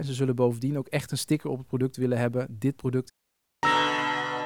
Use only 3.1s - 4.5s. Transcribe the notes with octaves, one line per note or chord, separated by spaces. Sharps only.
B2 D3 A#5 E6 A#6